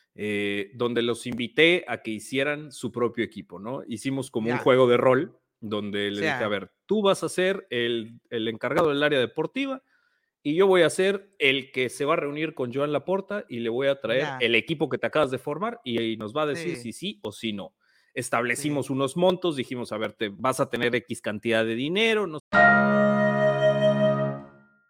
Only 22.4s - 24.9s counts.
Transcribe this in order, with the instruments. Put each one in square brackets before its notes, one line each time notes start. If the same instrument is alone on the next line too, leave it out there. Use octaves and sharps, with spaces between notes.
[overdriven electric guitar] C#2 [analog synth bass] G#3 [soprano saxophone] D#5 [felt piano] F5 F6 A#6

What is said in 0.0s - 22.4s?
Eh, donde los invité a que hicieran su propio equipo, ¿no? Hicimos como un juego de rol, donde le dije, a ver, tú vas a ser el, encargado del área deportiva y yo voy a ser el que se va a reunir con Joan Laporta y le voy a traer el equipo que te acabas de formar y, nos va a decir si sí o si no. Establecimos unos montos, dijimos, a ver, te vas a tener X cantidad de dinero, no